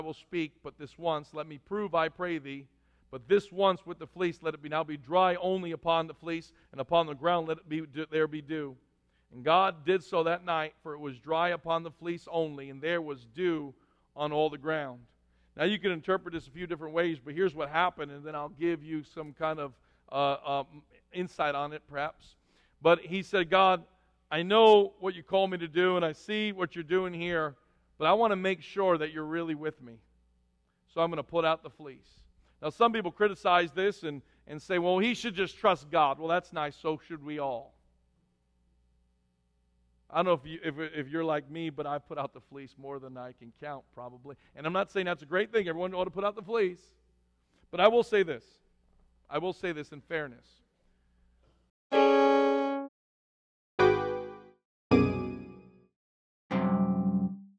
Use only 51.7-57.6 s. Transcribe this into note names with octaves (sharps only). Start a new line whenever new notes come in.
C#4 G#4 A4 D5
G#1 F#4 G#4 B4 G5 D6
C2 F#2 B2 G#4 D6 D#7
F#2 C3 G3 C4